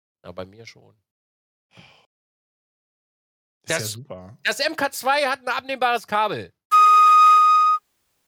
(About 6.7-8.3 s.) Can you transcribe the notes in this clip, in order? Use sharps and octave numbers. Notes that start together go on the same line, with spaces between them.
D#6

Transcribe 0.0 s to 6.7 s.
Ja, bei mir schon. Das, ist ja super. Das MK2 hat ein abnehmbares Kabel.